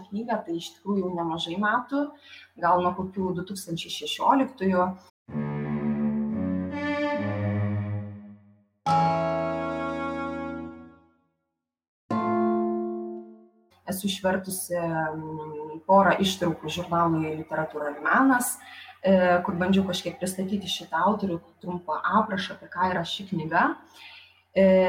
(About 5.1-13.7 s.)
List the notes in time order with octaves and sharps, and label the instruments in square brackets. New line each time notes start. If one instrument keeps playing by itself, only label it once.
[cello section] D2
F#2
D4
G#2
[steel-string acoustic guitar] E2 E4 A#4 [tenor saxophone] C#4 [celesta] G#5 E6
[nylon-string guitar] A3 F4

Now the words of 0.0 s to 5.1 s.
knygą, tai iš tikrųjų jau nemažai metų, gal nuo kokių 2016-ųjų